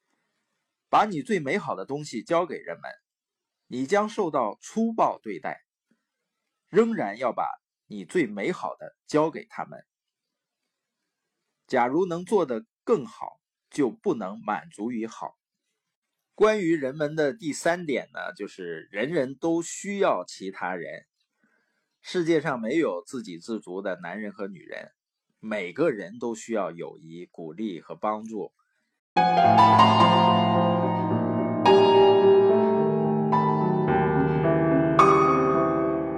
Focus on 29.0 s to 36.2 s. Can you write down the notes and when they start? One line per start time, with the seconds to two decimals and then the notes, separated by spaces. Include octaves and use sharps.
29.16 F3 F#5 G#5
29.37 F5 G5
29.44 A2
29.58 A5 B5
29.72 A2
29.79 A#5 C6
30.00 F3 A#5 C6
30.27 A2
30.55 F3
30.83 D#4
31.10 A#2
31.38 D#4
31.65 G3 G#5 A#5
31.94 G3
32.21 G3
32.49 A3
32.77 D#3
33.05 A3
33.32 D#3 A5 B5
33.61 F#3
33.88 D#2
34.16 C#3
34.43 E3
34.71 C#3
34.98 G3 C#6 D#6
35.26 C4
35.54 E3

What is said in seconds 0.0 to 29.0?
把你最美好的东西交给人们，你将受到粗暴对待。仍然要把你最美好的交给他们。假如能做得更好，就不能满足于好。关于人们的第三点呢，就是人人都需要其他人。世界上没有自给自足的男人和女人。每个人都需要友谊、鼓励和帮助。